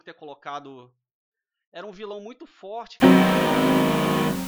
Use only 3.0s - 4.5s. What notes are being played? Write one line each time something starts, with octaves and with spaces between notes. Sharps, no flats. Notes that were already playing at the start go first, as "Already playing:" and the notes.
D#3 F#3 G#3 B3 C4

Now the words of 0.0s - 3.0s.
ter colocado. Era um vilão muito forte,